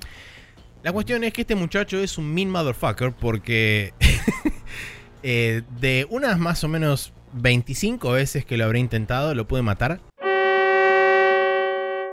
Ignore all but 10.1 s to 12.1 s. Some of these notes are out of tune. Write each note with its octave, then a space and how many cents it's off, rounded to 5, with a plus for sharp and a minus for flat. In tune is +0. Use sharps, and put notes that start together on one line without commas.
G4 -40 C#5 +0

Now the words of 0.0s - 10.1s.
La cuestión es que este muchacho es un mean motherfucker porque eh, de unas más o menos 25 veces que lo habré intentado, lo pude matar